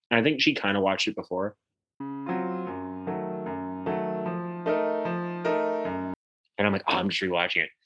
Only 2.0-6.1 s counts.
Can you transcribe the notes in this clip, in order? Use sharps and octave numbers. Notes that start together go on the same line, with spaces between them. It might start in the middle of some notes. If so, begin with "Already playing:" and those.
Already playing: C#3
F#3 C4 F4
F#2
D#3 F#3 A3
F#2
D#3 F#3 A3
F3
A3 D#4 A#4
F3
A3 D#4 A#4
F#2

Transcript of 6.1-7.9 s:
and I'm like, oh, I'm just rewatching it.